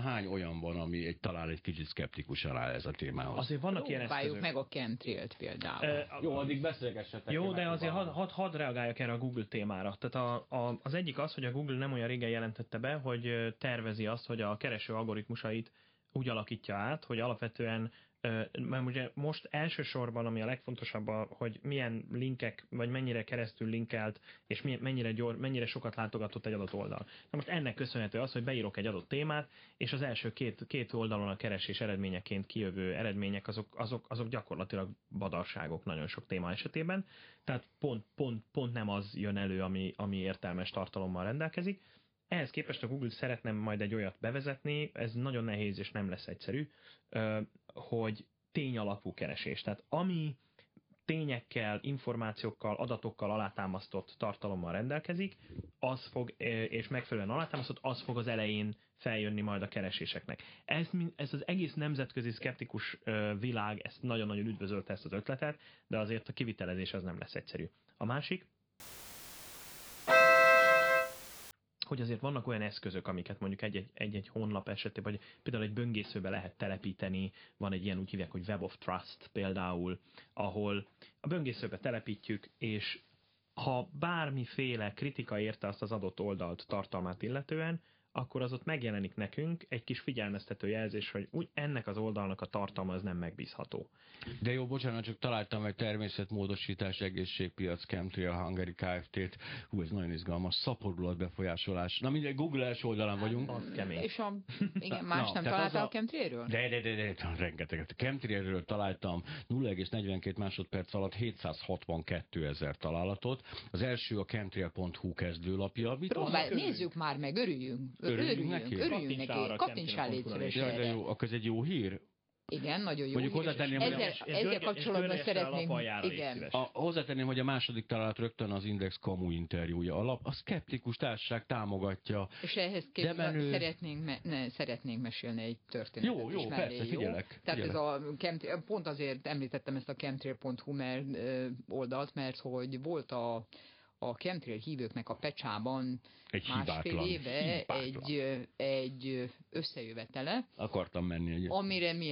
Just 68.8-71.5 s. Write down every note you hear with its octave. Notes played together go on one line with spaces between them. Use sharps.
C5 E5